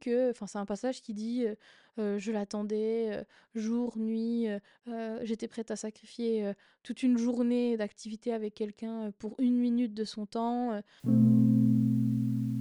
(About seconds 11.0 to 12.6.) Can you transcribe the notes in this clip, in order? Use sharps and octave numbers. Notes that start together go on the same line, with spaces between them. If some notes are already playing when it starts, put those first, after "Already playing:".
B2 A3 C4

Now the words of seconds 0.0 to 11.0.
que, enfin c'est un passage qui dit je l'attendais jour, nuit, j'étais prête à sacrifier toute une journée d'activité avec quelqu'un pour une minute de son temps.